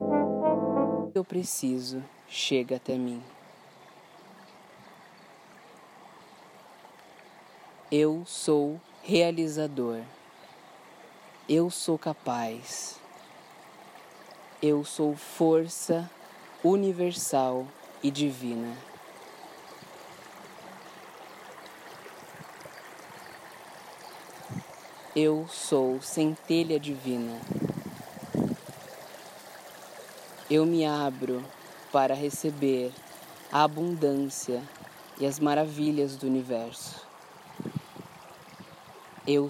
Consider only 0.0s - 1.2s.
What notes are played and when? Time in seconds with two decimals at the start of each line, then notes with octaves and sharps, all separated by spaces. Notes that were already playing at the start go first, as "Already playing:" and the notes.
Already playing: G2 E3 G#3 C4
0.10 D4
0.41 G#2 E3 A3 C4 D#4
0.73 C#4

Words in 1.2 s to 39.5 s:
eu preciso chega até mim. Eu sou realizador. Eu sou capaz. Eu sou força universal e divina. Eu sou centelha divina. Eu me abro para receber a abundância e as maravilhas do universo. Eu